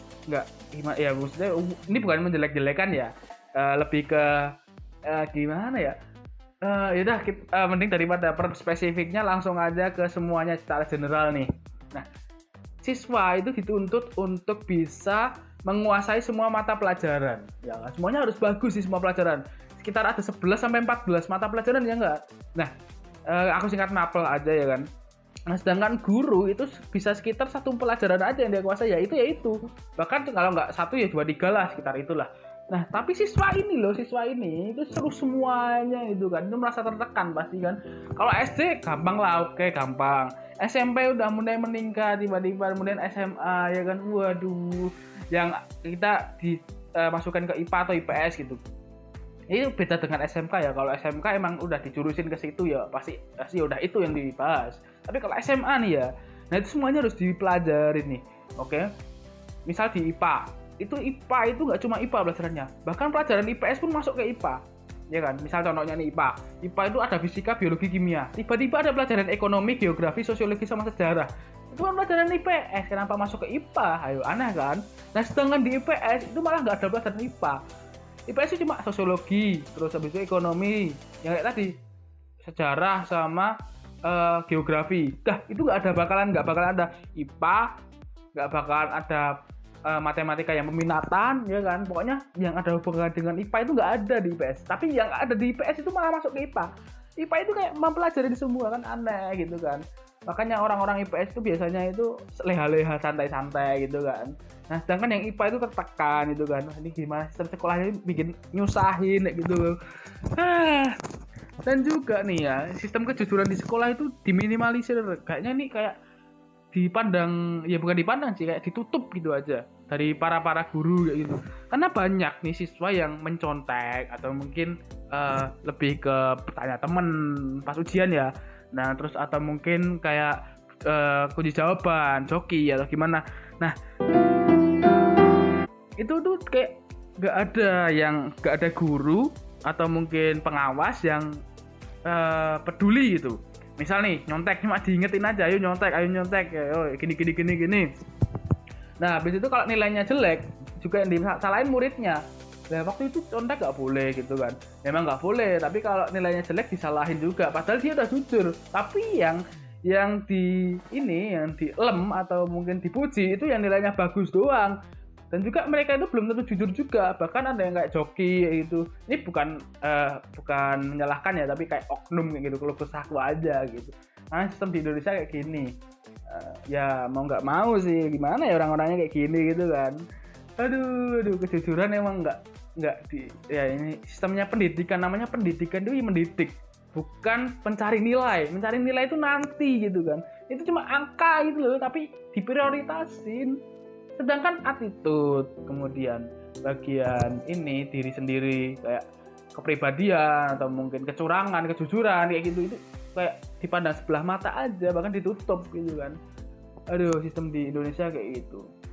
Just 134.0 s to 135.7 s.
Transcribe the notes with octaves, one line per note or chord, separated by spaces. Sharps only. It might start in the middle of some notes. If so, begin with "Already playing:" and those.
Already playing: E2 C3 G3 G4 B4
E4
C3 G3 F4
F2 E4
E3 G3 F4
F2 G4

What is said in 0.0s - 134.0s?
nggak ya maksudnya ini bukan menjelek-jelekan ya. Uh, lebih ke uh, gimana ya? Uh, yaudah kita, uh, mending daripada per spesifiknya langsung aja ke semuanya secara general nih. Nah siswa itu dituntut untuk bisa menguasai semua mata pelajaran. Ya semuanya harus bagus sih semua pelajaran sekitar ada 11 sampai 14 mata pelajaran ya enggak nah uh, aku singkat mapel aja ya kan Nah, sedangkan guru itu bisa sekitar satu pelajaran aja yang dia kuasai ya itu ya itu. Bahkan kalau nggak satu ya dua tiga lah sekitar itulah. Nah, tapi siswa ini loh, siswa ini itu seru semuanya itu kan. Itu merasa tertekan pasti kan. Kalau SD gampang lah, oke gampang. SMP udah mulai meningkat tiba-tiba kemudian SMA ya kan. Waduh, yang kita dimasukkan uh, ke IPA atau IPS gitu ini beda dengan SMK ya kalau SMK emang udah dijurusin ke situ ya pasti pasti udah itu yang dibahas tapi kalau SMA nih ya nah itu semuanya harus dipelajari nih oke okay? misal di IPA itu IPA itu nggak cuma IPA pelajarannya bahkan pelajaran IPS pun masuk ke IPA ya kan misal contohnya nih IPA IPA itu ada fisika biologi kimia tiba-tiba ada pelajaran ekonomi geografi sosiologi sama sejarah itu kan pelajaran IPS kenapa masuk ke IPA ayo aneh kan nah sedangkan di IPS itu malah nggak ada pelajaran IPA IPS cuma sosiologi, terus habis itu ekonomi, yang kayak tadi sejarah sama uh, geografi. Dah itu nggak ada bakalan nggak bakalan ada IPA, nggak bakalan ada uh, matematika yang peminatan, ya kan? Pokoknya yang ada hubungan dengan IPA itu nggak ada di IPS. Tapi yang ada di IPS itu malah masuk ke IPA. IPA itu kayak mempelajari semua kan aneh gitu kan makanya orang-orang IPS itu biasanya itu leha-leha santai-santai gitu kan. Nah sedangkan yang IPA itu tertekan gitu kan. Ini gimana sistem sekolahnya bikin nyusahin gitu. Ah dan juga nih ya sistem kejujuran di sekolah itu diminimalisir. Kayaknya nih kayak dipandang ya bukan dipandang sih kayak ditutup gitu aja dari para para guru kayak gitu. Karena banyak nih siswa yang mencontek atau mungkin uh, lebih ke bertanya temen pas ujian ya Nah, terus atau mungkin kayak uh, kunci jawaban, joki atau gimana. Nah,